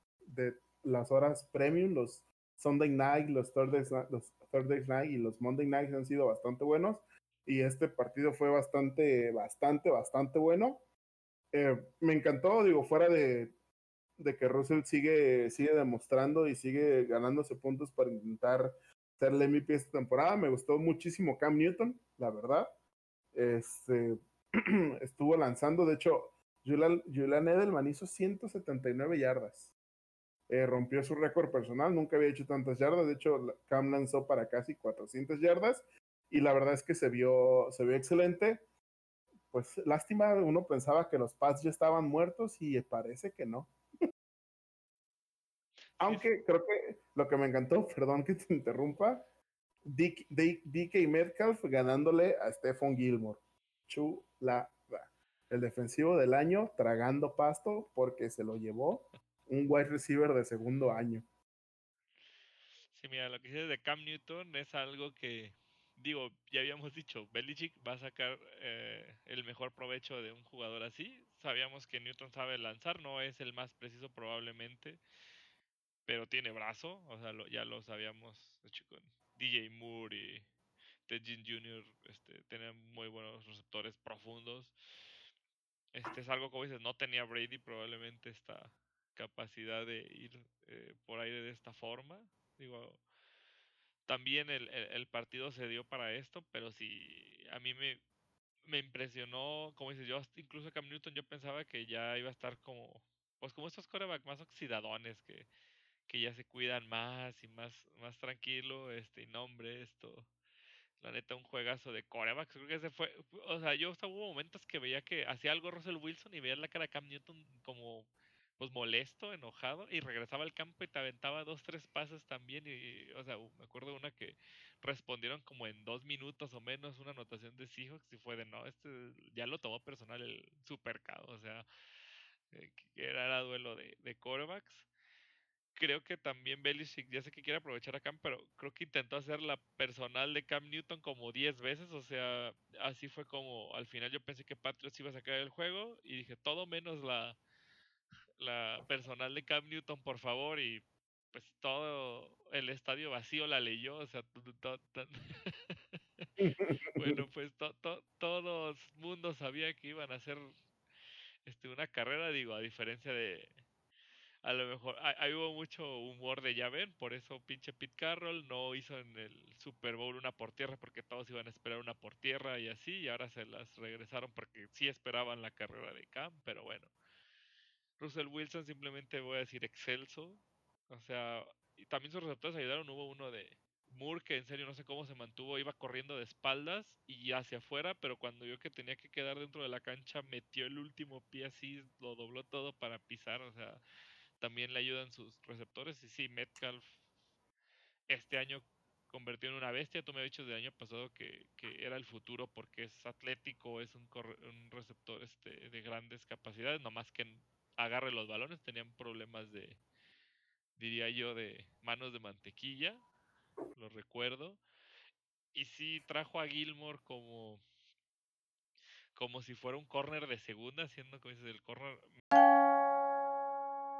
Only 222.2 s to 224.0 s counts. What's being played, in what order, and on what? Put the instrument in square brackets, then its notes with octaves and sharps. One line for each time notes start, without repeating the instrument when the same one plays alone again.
[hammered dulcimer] C#4 [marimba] F5 G5